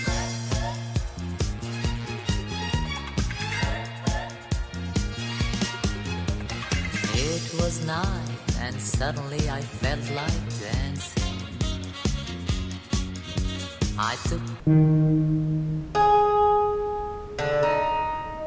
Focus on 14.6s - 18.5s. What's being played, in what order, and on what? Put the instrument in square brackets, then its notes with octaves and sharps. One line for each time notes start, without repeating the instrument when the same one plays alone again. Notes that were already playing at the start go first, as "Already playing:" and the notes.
[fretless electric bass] D#3
[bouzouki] G#4
D3
D#4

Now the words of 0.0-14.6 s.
Night, and suddenly I felt like dancing. I took